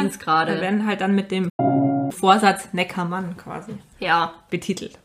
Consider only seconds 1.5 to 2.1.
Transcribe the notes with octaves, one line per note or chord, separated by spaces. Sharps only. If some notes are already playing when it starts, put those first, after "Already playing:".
C#3 F5